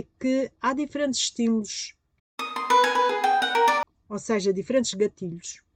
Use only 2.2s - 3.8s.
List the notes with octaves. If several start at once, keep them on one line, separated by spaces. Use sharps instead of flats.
D#6
C6
B4
G#5
B4
G#4
G5
F#5
A#4
D5